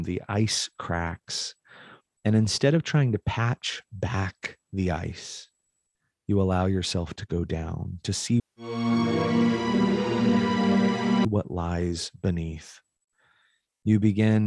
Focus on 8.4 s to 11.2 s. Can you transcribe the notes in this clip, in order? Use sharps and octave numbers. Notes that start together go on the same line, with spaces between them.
A#2 A#3 C#6
G2 E3 A#3
A#2 A#3 B5
E2 B2 G3
A#2 G#3 B3 A#5
G2 G3 A#3 B5
G#2 G3 A#3
B2 G3 A#3